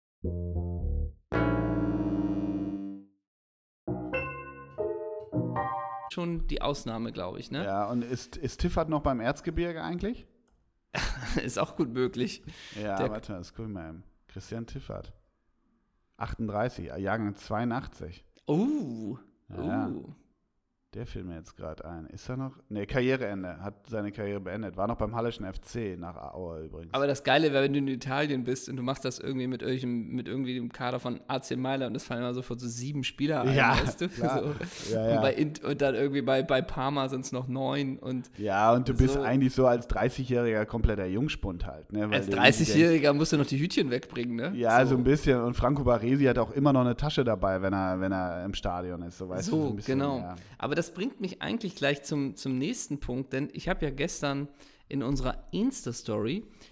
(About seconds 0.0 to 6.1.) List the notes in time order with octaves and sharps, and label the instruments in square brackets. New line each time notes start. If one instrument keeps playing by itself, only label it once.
[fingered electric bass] F2
F2
D1
[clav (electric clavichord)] A#1 E3 C#4 [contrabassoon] G2 [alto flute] D#4
[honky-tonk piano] B1
C#2 C5 C6 F#6 C7 E7
F4 G#4 A4 D#5
B2 F3 D#4
D5 G5 A#5 C6 D6 A#6